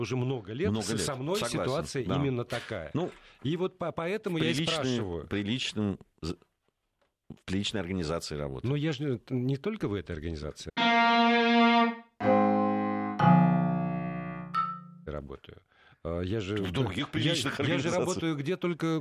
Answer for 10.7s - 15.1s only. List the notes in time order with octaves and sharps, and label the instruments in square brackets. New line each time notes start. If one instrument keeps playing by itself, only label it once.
[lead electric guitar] A#3
[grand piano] G#2 C4
[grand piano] B1 [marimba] D3 F3 G#5
[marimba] D#6 E6